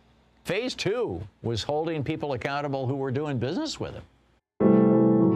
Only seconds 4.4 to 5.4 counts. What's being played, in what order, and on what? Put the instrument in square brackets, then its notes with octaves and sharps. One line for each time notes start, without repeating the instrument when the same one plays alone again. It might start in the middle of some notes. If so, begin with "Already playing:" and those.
[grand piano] C3 E3 G3 A3
C3 E3 G3
A2 F#3